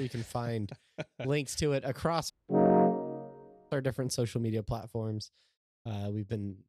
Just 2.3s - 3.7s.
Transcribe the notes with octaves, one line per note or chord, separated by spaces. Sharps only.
C#3 F#3 A#3 D#4